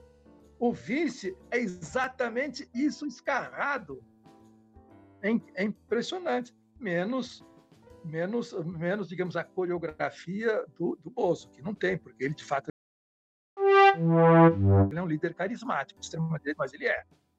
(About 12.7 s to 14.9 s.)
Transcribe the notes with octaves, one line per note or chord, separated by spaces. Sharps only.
G4
E3
G2